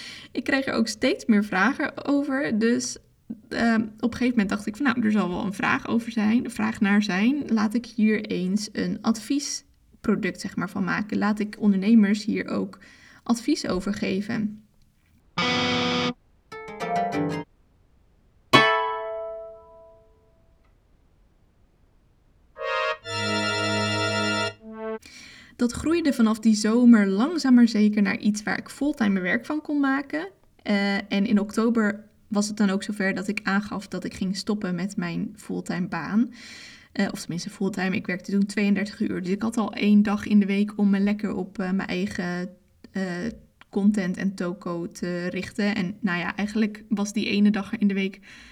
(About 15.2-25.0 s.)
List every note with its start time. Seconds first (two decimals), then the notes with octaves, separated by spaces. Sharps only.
15.38 F3 B3
16.52 A4
16.68 G#3
16.80 F3 G3 A#3 G4 A4
16.96 G3 B4
17.12 E2 G2 D3 G3 B4
17.29 D#4 G#5 A#5 C6
18.53 A4 E5 G5 G#5 B5 C#6
22.58 A#4 C5 C#5 D#5
23.04 G#2 A#4 E5 F6 A6
24.62 A3